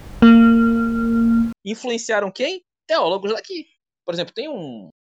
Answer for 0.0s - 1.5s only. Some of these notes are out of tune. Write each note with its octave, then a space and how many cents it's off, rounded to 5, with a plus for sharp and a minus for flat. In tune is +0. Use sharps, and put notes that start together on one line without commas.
A#3 -20